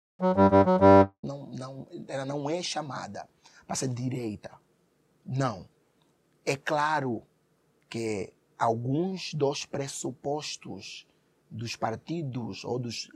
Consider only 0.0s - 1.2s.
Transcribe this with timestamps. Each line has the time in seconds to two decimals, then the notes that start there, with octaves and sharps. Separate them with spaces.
0.21 F#3
0.36 G2 G3
0.51 G2 G3
0.66 F#3
0.80 G2 G3